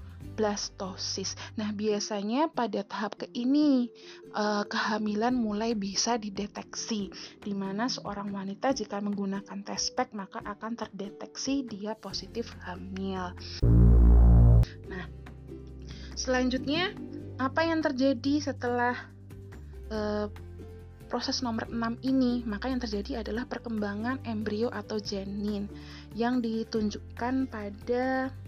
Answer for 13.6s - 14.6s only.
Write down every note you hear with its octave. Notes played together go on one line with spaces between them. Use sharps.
A#1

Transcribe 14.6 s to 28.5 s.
Nah, selanjutnya apa yang terjadi setelah uh, proses nomor 6 ini, maka yang terjadi adalah perkembangan embrio atau janin yang ditunjukkan pada